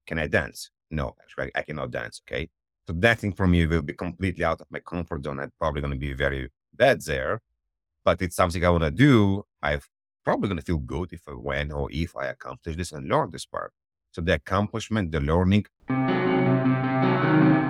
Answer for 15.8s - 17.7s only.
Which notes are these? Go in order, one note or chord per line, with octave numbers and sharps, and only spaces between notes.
C3
F#3
C3
C3
C3
C3
F#3
D#3
C3